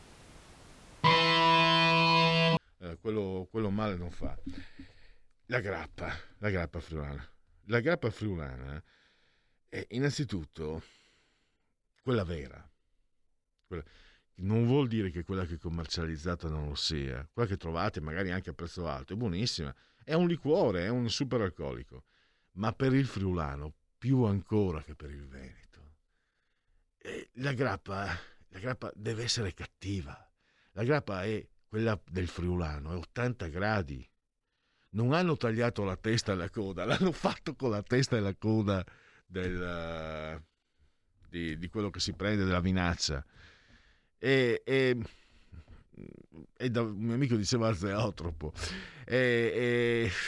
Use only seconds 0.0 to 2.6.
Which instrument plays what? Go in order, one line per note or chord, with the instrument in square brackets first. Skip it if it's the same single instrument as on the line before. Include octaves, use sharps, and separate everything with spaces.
[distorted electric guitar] E3 [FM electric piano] B5 C6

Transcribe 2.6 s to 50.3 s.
eh, quello, quello male non fa. La grappa, la grappa friulana. La grappa friulana è innanzitutto quella vera. Quella- non vuol dire che quella che è commercializzata non lo sia. Quella che trovate magari anche a prezzo alto è buonissima. È un liquore, è un superalcolico. Ma per il friulano, più ancora che per il veneto, la grappa, la grappa deve essere cattiva. La grappa è quella del friulano, è 80 gradi. Non hanno tagliato la testa e la coda, l'hanno fatto con la testa e la coda del, eh, di, di quello che si prende della vinaccia. E, e è da, un mio amico diceva azeotropo, è, è,